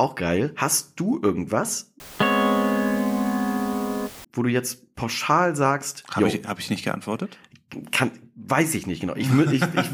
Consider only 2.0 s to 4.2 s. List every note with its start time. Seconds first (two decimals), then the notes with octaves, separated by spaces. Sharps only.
2.20 G#3 B3 C4 C#5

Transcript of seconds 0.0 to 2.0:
auch geil. Hast du irgendwas,